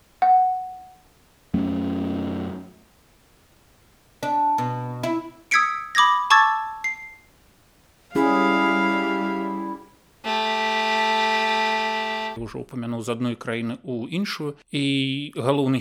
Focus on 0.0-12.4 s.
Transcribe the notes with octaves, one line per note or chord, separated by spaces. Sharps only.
F#5
F#2 F#3 A3 C#4
D4
B2
E4
D#6 E6 G#6 B6 C#7 D7
B5 D6 D#6 G#6 A#6
A5 C#6 D6 E6 G#6 A6
C7
G3 C#4 E4 G#4 F5
A3 G4